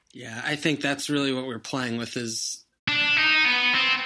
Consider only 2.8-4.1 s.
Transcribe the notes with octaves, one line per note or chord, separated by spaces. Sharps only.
D4
D#4
B3
C4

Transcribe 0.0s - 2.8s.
Yeah, I think that's really what we're playing with is